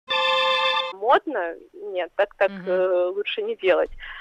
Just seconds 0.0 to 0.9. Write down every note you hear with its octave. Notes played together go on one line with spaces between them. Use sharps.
C5 A5 D6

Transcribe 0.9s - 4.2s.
модно. Нет, так так Мгм. э, лучше не делать.